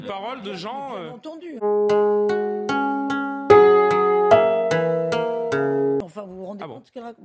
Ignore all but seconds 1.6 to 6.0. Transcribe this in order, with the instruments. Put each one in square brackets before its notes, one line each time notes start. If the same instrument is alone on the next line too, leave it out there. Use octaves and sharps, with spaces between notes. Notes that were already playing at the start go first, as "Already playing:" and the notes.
Already playing: [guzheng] G#3
G#3
F#4
C#4
C#4
[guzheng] F#3 [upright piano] G#4
[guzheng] F#3
[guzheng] A#3 [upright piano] E5
[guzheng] E3
A#3
C#3